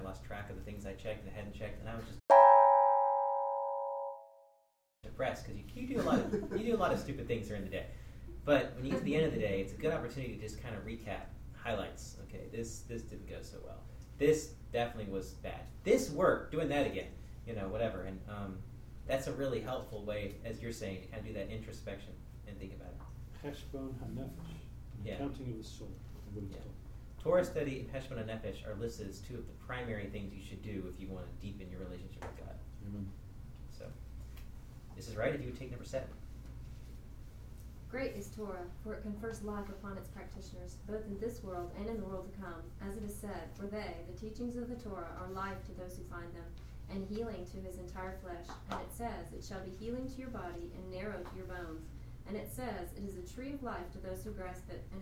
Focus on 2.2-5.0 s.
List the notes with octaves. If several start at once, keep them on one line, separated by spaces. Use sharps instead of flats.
C#5 E5 G5 G#5 A#5 B5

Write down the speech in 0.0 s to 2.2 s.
lost track of the things I checked and I hadn't checked, and I was just